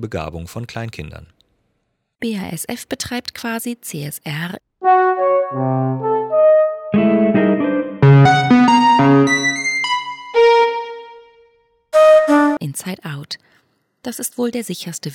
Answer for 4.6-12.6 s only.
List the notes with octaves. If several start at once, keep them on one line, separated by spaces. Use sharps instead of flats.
F#4
C#5
C3
A4
D#5
G#3 A3 E4
G3 D#4 E4 G#4 A#4 D#5
D4 B4 C5
C#3
F#5
B3
A#5
C#3
B6
C7
B5
A#4
D#5
D4